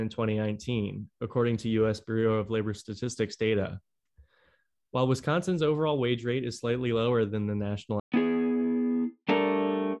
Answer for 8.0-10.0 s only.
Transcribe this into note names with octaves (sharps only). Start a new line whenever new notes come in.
B3 E4 G#4
G3 A3 D4 A4 A#4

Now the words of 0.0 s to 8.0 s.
in 2019, according to US Bureau of Labor Statistics data. While Wisconsin's overall wage rate is slightly lower than the national